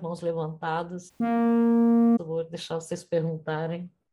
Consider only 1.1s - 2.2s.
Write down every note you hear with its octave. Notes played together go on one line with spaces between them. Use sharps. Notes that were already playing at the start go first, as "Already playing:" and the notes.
A#3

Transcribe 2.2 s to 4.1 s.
vou deixar vocês perguntarem,